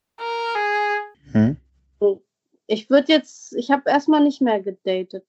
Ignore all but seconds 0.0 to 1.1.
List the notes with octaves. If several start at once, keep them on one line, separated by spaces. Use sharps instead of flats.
A#4
G#4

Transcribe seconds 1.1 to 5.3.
mhm. Ich würde jetzt, ich habe erstmal nicht mehr gedatet.